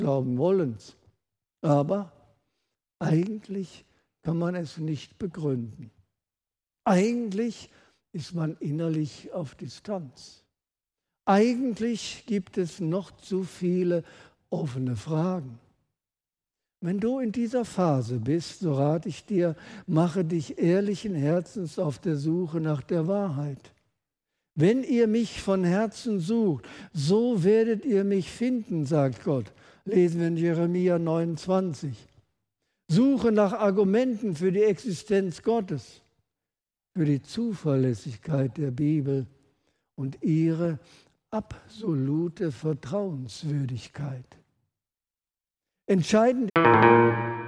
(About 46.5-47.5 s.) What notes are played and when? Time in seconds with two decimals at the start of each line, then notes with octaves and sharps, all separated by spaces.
46.56 E3
46.65 A#2
46.74 A2
46.82 A#2